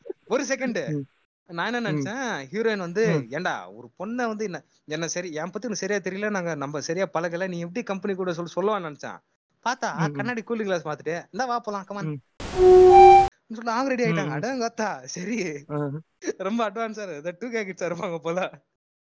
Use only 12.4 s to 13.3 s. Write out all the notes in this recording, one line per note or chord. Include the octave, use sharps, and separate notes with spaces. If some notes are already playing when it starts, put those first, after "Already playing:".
F#4
G5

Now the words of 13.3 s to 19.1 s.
சொல்லிட்டு அவங்க ரெடி ஆயிட்டாங்க. அடங்கத்தா சரி. ரொம்ப அட்வான்ஸா இந்த டூ கே கிட்ஸ் இருப்பாங்க போல